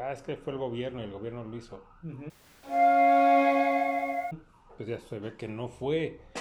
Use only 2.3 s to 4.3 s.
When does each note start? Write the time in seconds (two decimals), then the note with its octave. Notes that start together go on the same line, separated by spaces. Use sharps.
2.70 C#4 F5